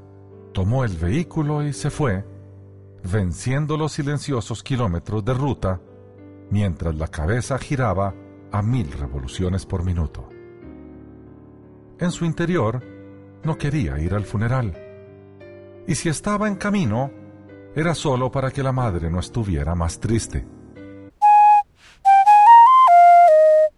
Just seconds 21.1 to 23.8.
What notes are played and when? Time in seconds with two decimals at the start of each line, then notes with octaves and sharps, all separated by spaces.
21.22 G#5
22.05 G5
22.26 G#5
22.47 A#5
22.67 C6
22.88 F5
23.28 D#5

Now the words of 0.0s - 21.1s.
Tomó el vehículo y se fue, venciendo los silenciosos kilómetros de ruta mientras la cabeza giraba a mil revoluciones por minuto. En su interior, no quería ir al funeral. Y si estaba en camino, era solo para que la madre no estuviera más triste.